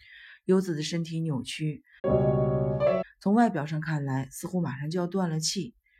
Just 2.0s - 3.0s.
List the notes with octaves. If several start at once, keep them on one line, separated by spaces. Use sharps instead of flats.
C#2 B2 G3 C#5
D5
F#3 C#5 E5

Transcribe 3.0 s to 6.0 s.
从外表上看来似乎马上就要断了气。